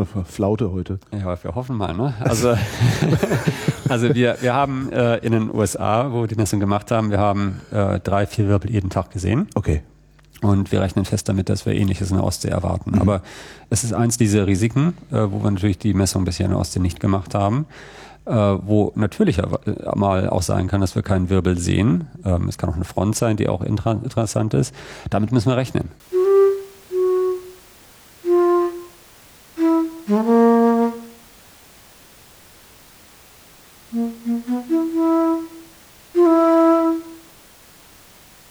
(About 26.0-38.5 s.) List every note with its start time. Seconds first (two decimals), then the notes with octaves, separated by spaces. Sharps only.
26.13 F#4
26.24 G4
26.91 F#4
28.25 F4
29.58 E4
30.07 G#3
30.16 A3
30.25 A#3
33.92 A#3
34.25 A#3
34.47 B3
34.70 E4
34.92 E4
36.15 F4
36.26 E4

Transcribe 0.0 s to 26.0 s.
Flaute heute? Ja, wir hoffen mal, ne? Also, also wir, wir haben äh, in den USA, wo wir die Messung gemacht haben, wir haben äh, drei, vier Wirbel jeden Tag gesehen. Okay. Und wir rechnen fest damit, dass wir Ähnliches in der Ostsee erwarten. Mhm. Aber es ist eins dieser Risiken, äh, wo wir natürlich die Messung bisher in der Ostsee nicht gemacht haben, äh, wo natürlich mal auch sein kann, dass wir keinen Wirbel sehen. Ähm, es kann auch eine Front sein, die auch interessant ist. Damit müssen wir rechnen.